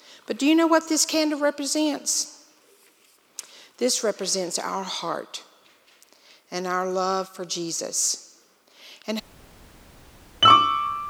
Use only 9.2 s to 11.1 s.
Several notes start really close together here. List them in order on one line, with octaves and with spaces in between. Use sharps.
F#7 E6 C#6 D6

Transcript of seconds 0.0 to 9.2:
But do you know what this candle represents? This represents our heart and our love for Jesus. And